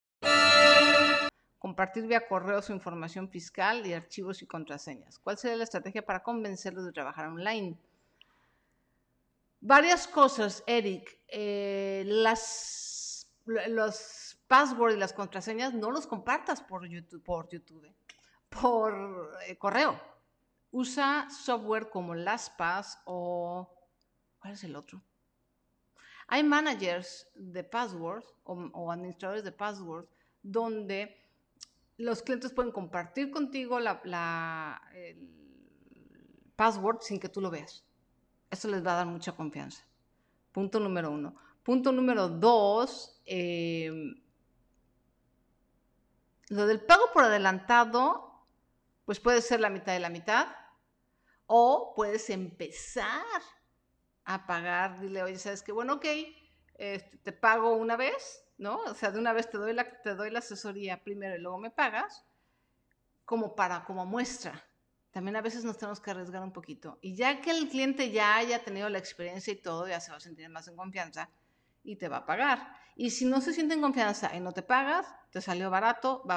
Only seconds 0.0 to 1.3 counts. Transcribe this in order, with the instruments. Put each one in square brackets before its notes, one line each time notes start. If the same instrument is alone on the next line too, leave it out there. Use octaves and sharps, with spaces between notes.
[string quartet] D4 D5 E5 E6 F6